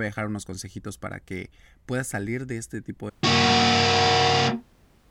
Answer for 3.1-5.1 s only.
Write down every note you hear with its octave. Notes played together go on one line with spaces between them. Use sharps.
A#3 F#4